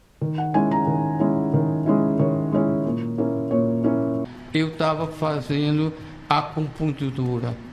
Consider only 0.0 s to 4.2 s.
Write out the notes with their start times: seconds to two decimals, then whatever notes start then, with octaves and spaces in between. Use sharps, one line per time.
0.21 D#3
0.38 F#5
0.54 G#3 C#4 E4 G#5
0.71 A#5
0.87 D#3
1.20 G#3 C#4 E4
1.54 D#3
1.86 G#3 C#4 E4
2.19 D#3 C#5
2.52 G#3 C#4 E4
2.86 A#2
3.18 A#3 C#4 E4
3.51 A#2 C#5
3.84 A#3 C#4 E4